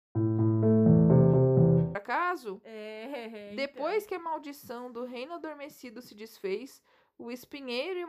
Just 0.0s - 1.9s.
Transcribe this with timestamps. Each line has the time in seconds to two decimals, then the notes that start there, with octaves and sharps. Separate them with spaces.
0.15 A2
0.39 A2
0.63 A3
0.86 E2
1.10 C3
1.33 C3
1.57 E2